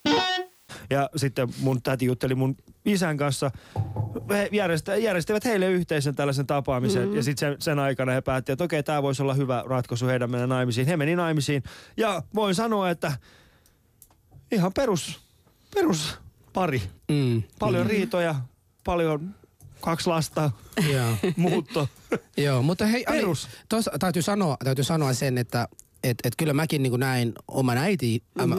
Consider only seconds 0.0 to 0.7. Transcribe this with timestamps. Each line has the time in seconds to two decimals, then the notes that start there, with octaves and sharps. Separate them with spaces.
0.06 D4
0.11 A#4
0.17 F#4